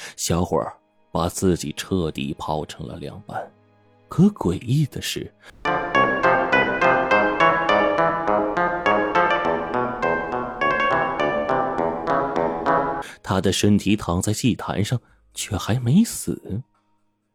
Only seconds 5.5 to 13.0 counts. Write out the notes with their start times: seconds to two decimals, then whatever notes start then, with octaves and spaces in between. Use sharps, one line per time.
5.65 D3 F3 D5
5.95 C2 C#5
6.23 C3 F3 C5
6.52 C2 B4
6.81 C3 F3 C5
7.11 G#2 C5
7.40 E3 C#5
7.69 G#2 D5
7.98 E3
8.28 G#2
8.57 F3
8.86 G#2 C#5
9.15 F3 A4
9.30 D5
9.45 E2
9.74 B2
10.02 E2 C5
10.32 B2
10.61 D2 C#5
10.71 C5
10.80 C#5
10.91 C3 E3
11.20 D2 D5
11.49 C3 E3
11.78 E2
12.07 C#3 E3
12.36 E2
12.66 C#3 E3